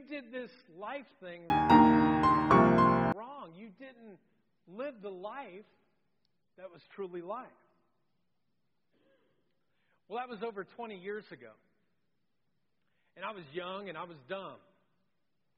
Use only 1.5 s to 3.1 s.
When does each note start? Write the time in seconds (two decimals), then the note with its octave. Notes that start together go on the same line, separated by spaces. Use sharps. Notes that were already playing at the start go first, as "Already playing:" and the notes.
Already playing: D#2 D#3 A#3 G#5
1.70 D#2 D#3 A#3 A#5
2.23 C6
2.50 C2 C3 F3 A#3 C#6
2.78 C6